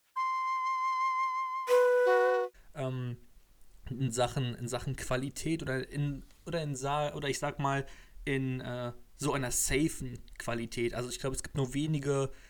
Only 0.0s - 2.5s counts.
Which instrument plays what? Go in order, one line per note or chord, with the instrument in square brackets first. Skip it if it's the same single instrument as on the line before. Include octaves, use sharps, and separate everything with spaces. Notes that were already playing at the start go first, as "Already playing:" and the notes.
[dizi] C6
[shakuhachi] B4
[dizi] F#4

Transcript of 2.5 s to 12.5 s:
Ähm, in Sachen, in Sachen Qualität oder in, oder in oder ich sag mal, in äh, so einer safen Qualität. Also ich glaube, es gibt nur wenige